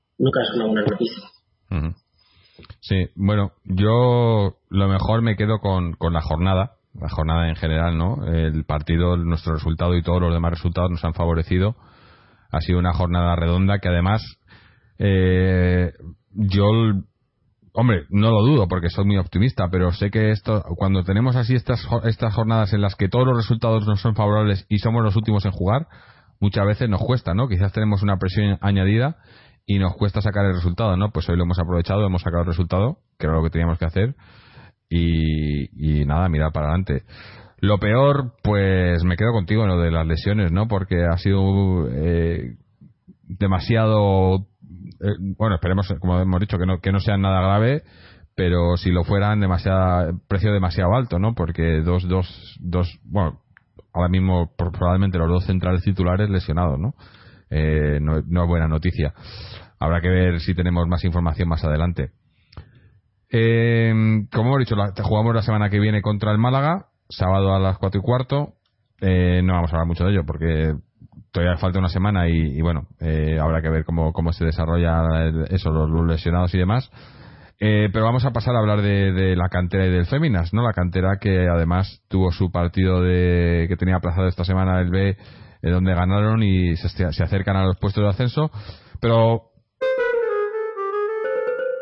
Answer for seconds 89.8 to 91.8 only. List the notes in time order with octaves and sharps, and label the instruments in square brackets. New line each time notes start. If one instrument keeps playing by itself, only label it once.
[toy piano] A4 [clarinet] C5
[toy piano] A#4 [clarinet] B4
[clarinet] A#4 [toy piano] B4
[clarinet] A4
G#4
A4
G4
G#4
A4
[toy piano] C5
B4
B4
C5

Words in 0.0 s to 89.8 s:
nunca es una buena noticia. Sí, bueno, yo lo mejor me quedo con, con la jornada, la jornada en general, ¿no? El partido, nuestro resultado y todos los demás resultados nos han favorecido. Ha sido una jornada redonda que además eh, yo, hombre, no lo dudo porque soy muy optimista, pero sé que esto, cuando tenemos así estas, estas jornadas en las que todos los resultados nos son favorables y somos los últimos en jugar, muchas veces nos cuesta, ¿no? Quizás tenemos una presión añadida y nos cuesta sacar el resultado, ¿no? Pues hoy lo hemos aprovechado, hemos sacado el resultado, que era lo que teníamos que hacer, y, y nada, mirar para adelante. Lo peor, pues me quedo contigo en lo de las lesiones, ¿no? Porque ha sido eh, demasiado, eh, bueno, esperemos, como hemos dicho, que no, que no sean nada grave, pero si lo fueran, demasiado, precio demasiado alto, ¿no? Porque dos, dos, dos, bueno, ahora mismo probablemente los dos centrales titulares lesionados, ¿no? Eh, no, no es buena noticia. Habrá que ver si tenemos más información más adelante. Eh, como hemos dicho, la- jugamos la semana que viene contra el Málaga, sábado a las cuatro y cuarto. Eh, no vamos a hablar mucho de ello porque todavía falta una semana y, bueno, eh, habrá que ver cómo, cómo se desarrolla eso, los, lesionados y demás. Eh, pero vamos a pasar a hablar de, la cantera y del Féminas, ¿no? La cantera que además tuvo su partido de que tenía aplazado esta semana el B, eh, donde ganaron y se, se, acercan a los puestos de ascenso. Pero